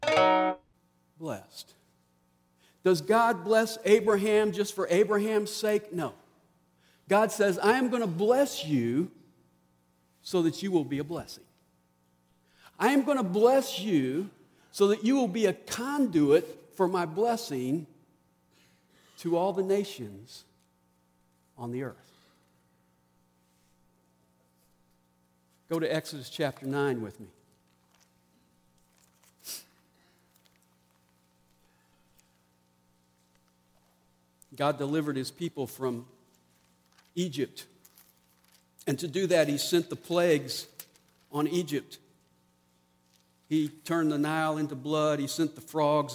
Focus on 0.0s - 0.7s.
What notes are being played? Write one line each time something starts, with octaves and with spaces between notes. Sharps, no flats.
F#3 D4 D#4 A#4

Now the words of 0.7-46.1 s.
blessed. Does God bless Abraham just for Abraham's sake? No. God says, I am going to bless you so that you will be a blessing. I am going to bless you so that you will be a conduit for my blessing to all the nations on the earth. Go to Exodus chapter 9 with me. God delivered his people from Egypt. And to do that, he sent the plagues on Egypt. He turned the Nile into blood. He sent the frogs